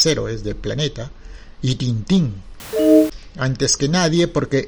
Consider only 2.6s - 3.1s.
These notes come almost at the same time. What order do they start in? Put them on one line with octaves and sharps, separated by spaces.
A4 D#5 D#4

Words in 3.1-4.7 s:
antes que nadie porque